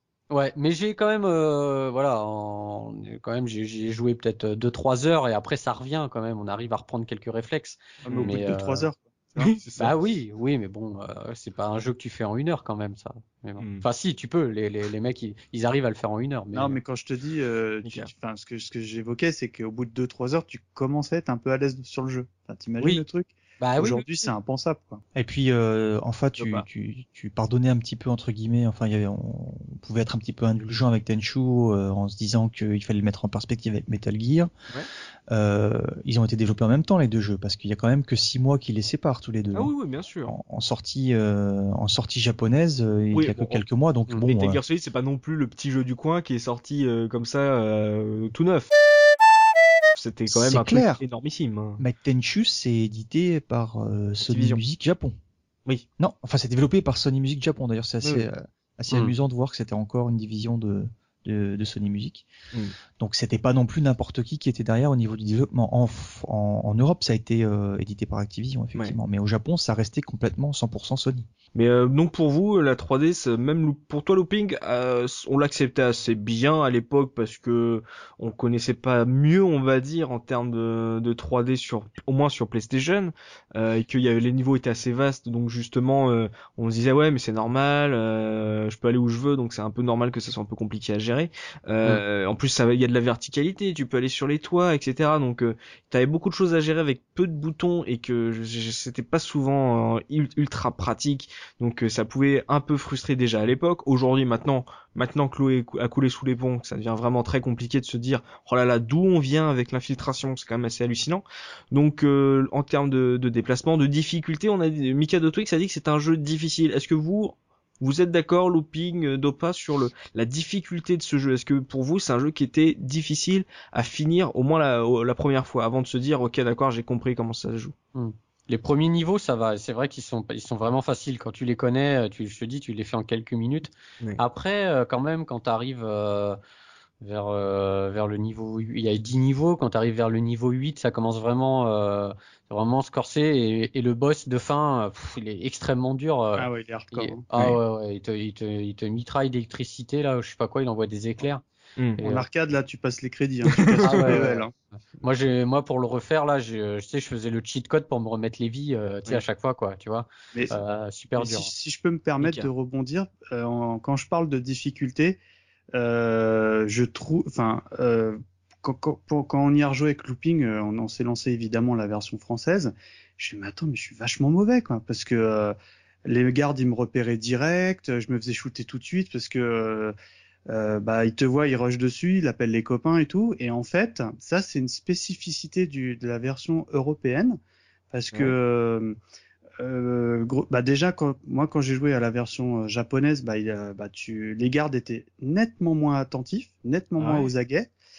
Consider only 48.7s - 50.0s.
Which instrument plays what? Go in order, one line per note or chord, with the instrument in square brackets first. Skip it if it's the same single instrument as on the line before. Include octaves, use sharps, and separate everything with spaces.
[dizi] D5
A5
E5
D#5